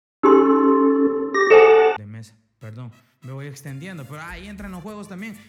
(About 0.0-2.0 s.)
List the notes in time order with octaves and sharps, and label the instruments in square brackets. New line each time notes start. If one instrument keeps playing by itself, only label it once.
[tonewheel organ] C#4 A4 [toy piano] D#4 G4 C6
[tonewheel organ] G4 A#6
[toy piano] A4 C5 G#5 [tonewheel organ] F#5 A5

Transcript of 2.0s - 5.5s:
de mesa. Perdón, me voy extendiendo. Pero ahí entran los juegos también.